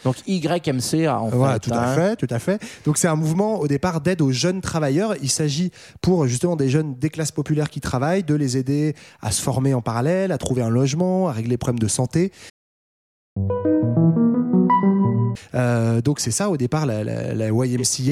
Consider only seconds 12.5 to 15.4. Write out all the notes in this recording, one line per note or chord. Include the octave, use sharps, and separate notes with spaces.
G2
B4
D#4
A#2
E3
A#3
B3
F#3
B5
G3
A#2